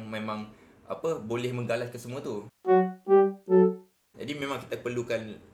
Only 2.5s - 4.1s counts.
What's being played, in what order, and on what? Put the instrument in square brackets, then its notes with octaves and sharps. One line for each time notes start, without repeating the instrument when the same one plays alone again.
[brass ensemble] F#3 [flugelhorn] F#4
[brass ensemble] G3 [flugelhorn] G4
[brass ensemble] F#3 [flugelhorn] A4